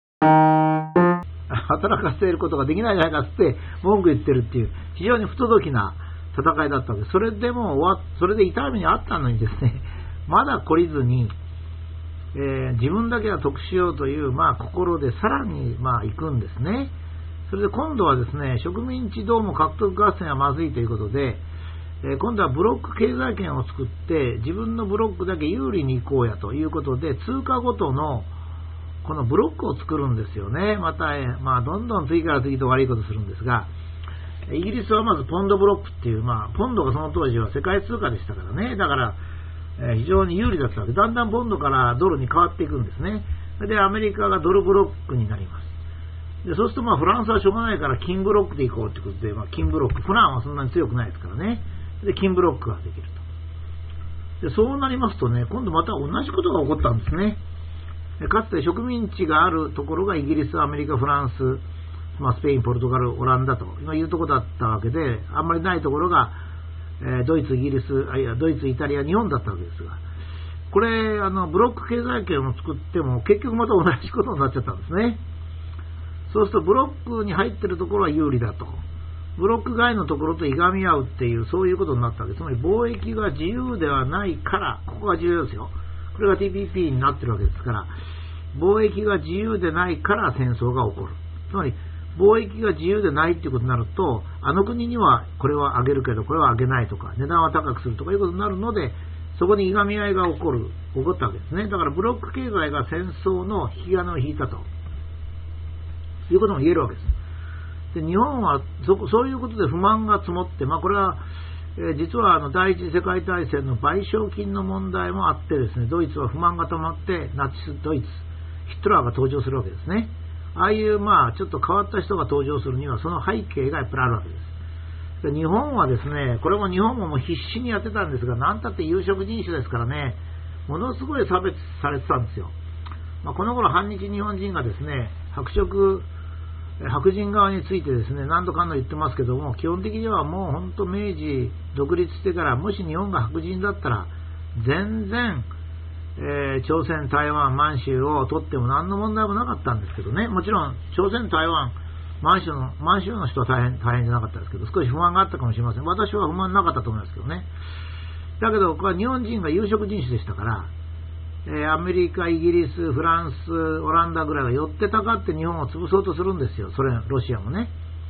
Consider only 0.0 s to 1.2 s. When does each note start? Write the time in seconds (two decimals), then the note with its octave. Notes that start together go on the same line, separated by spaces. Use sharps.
0.22 D#3
0.96 F3